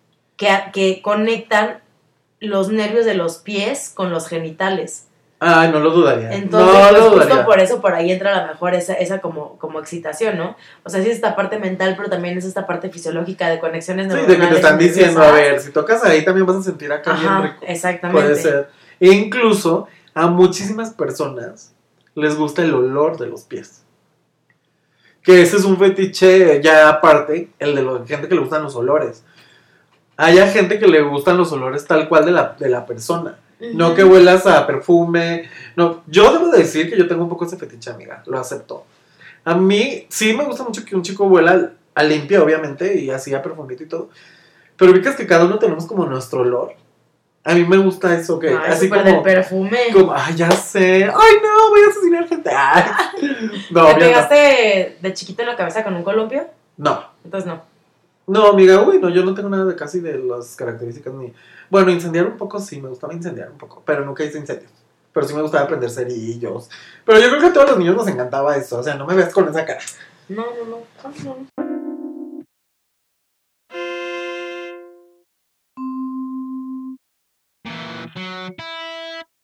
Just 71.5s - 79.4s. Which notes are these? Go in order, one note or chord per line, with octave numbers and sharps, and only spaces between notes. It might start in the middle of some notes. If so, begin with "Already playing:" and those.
C4 D4 D#4 F4
F4 C5
C4
A#2 E3
F#3
E4